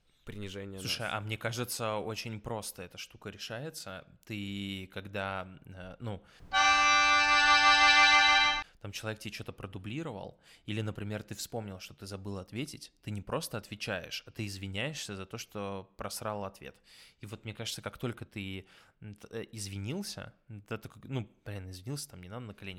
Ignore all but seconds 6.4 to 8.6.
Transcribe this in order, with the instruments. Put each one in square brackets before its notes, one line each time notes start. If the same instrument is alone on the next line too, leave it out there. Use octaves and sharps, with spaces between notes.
[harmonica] D4 G5